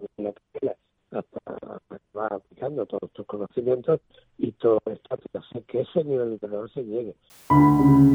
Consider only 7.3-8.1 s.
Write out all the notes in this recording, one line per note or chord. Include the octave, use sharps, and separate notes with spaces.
D2 B5
C#3